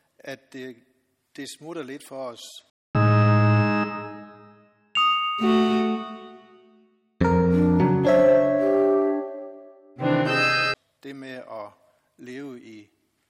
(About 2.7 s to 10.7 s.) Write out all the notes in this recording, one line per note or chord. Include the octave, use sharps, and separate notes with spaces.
A2 G#3 D#4 E6
D#6 C#7 F7
A3 F#4
F2 A#4
D4
C#3 F#3
D4 C5 C#5 E5
G4
C3 D#3 E3 C4 D4
G#4 D#5 E6 G6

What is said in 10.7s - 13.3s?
det med at leve i